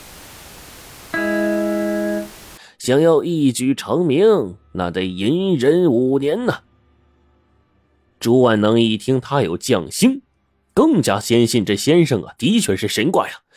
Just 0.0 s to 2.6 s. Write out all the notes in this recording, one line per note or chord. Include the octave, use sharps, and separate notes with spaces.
G#3 E4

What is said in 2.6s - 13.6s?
想要一举成名，那得隐忍五年呐。”朱万能一听他有将星，更加坚信这先生啊，的确是神怪呀，